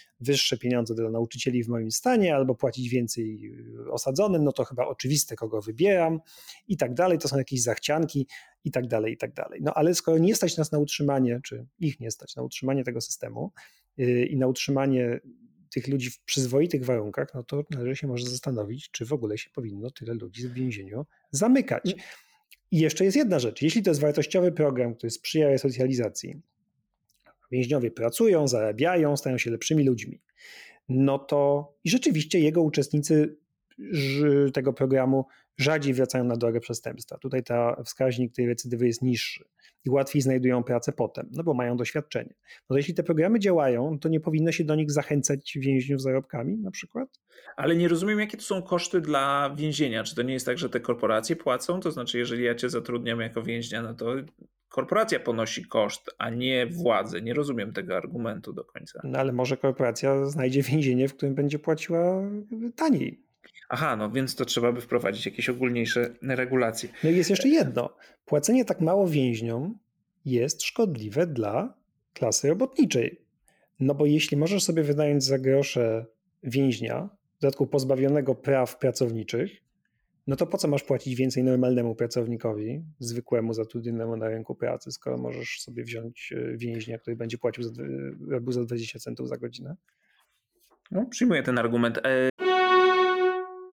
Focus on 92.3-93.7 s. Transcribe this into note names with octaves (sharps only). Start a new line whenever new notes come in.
F#4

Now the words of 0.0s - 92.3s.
wyższe pieniądze dla nauczycieli w moim stanie, albo płacić więcej osadzonym, no to chyba oczywiste, kogo wybieram i tak dalej. To są jakieś zachcianki i tak dalej, i tak dalej. No ale skoro nie stać nas na utrzymanie, czy ich nie stać na utrzymanie tego systemu yy, i na utrzymanie tych ludzi w przyzwoitych warunkach, no to należy się może zastanowić, czy w ogóle się powinno tyle ludzi w więzieniu zamykać. I jeszcze jest jedna rzecz. Jeśli to jest wartościowy program, który sprzyja resocjalizacji, więźniowie pracują, zarabiają, stają się lepszymi ludźmi, no to i rzeczywiście jego uczestnicy tego programu rzadziej wracają na drogę przestępstwa. Tutaj ta wskaźnik tej recydywy jest niższy i łatwiej znajdują pracę potem, no bo mają doświadczenie. No to jeśli te programy działają, to nie powinno się do nich zachęcać więźniów zarobkami na przykład? Ale nie rozumiem, jakie to są koszty dla więzienia. Czy to nie jest tak, że te korporacje płacą? To znaczy, jeżeli ja cię zatrudniam jako więźnia, no to korporacja ponosi koszt, a nie władze. Nie rozumiem tego argumentu do końca. No ale może korporacja znajdzie więzienie, w którym będzie płaciła taniej. Aha, no więc to trzeba by wprowadzić jakieś ogólniejsze regulacje. No i jest jeszcze jedno. Płacenie tak mało więźniom jest szkodliwe dla klasy robotniczej. No bo jeśli możesz sobie wynająć za grosze więźnia, w dodatku pozbawionego praw pracowniczych, no to po co masz płacić więcej normalnemu pracownikowi, zwykłemu zatrudnionemu na rynku pracy, skoro możesz sobie wziąć e, więźnia, który będzie płacił za, robił za 20 centów za godzinę? No, przyjmuję ten argument. E,